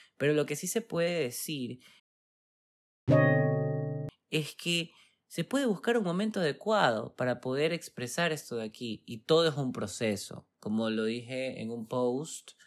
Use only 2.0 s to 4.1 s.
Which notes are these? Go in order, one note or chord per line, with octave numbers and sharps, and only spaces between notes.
B2 D3 C4 C#5 D#5